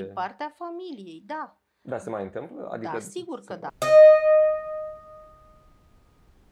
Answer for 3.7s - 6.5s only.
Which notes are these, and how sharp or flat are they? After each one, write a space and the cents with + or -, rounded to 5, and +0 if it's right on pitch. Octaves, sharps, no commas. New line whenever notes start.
D#5 -10